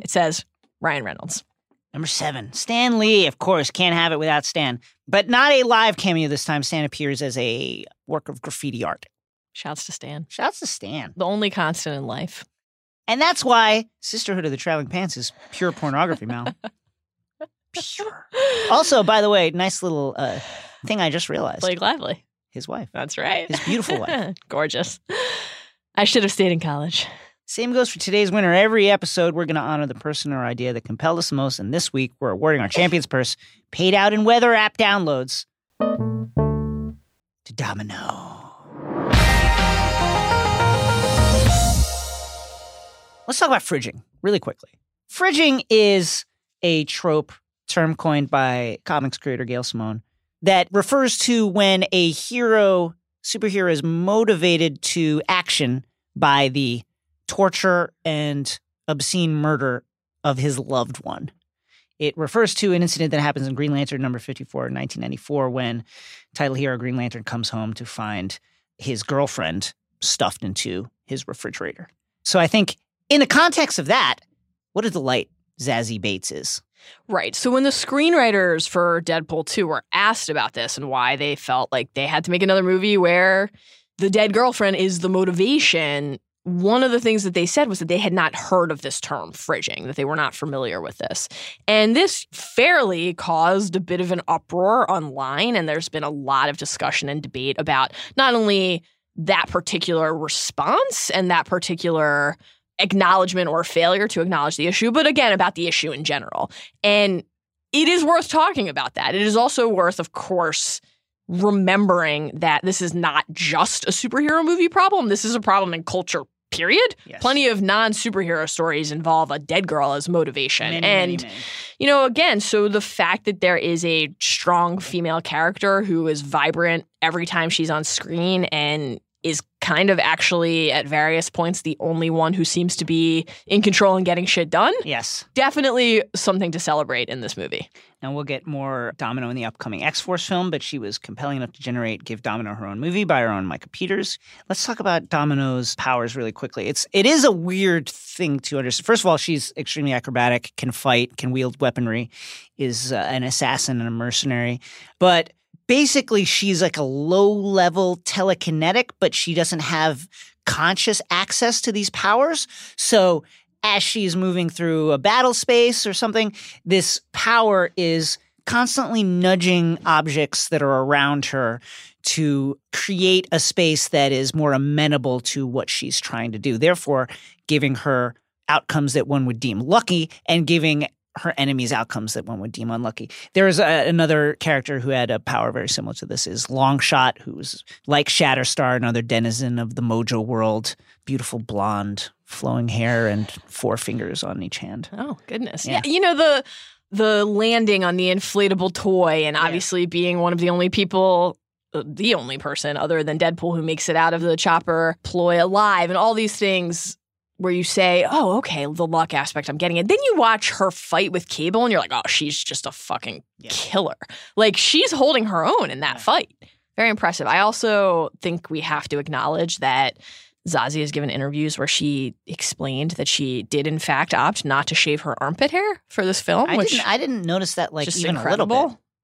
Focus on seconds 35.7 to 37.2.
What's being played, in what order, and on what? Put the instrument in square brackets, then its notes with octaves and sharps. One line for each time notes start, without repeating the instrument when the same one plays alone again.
[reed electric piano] A3 B3 D5 D#5
A#2 A3
D2 A3